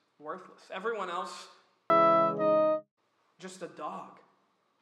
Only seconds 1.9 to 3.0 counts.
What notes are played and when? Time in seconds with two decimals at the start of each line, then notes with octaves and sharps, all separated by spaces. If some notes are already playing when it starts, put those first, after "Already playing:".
Already playing: C#3 E3 G#3 E4 E5
2.39 D#4 D#5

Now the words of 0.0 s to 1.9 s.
worthless. Everyone else